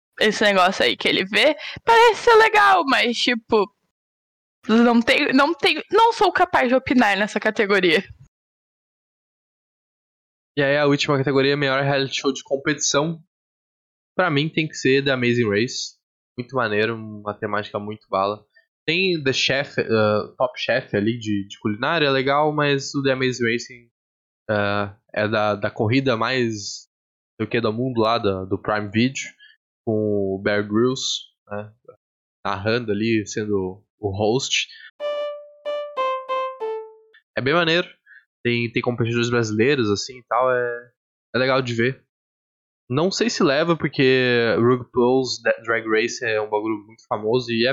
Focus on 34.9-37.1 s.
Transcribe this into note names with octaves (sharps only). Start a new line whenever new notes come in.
D5
D5
C5
C5
A4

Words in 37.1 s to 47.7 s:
É bem maneiro. Tem, tem competidores brasileiros assim e tal, é, é legal de ver. Não sei se leva, porque RuPaul's Drag Race é um bagulho muito famoso e é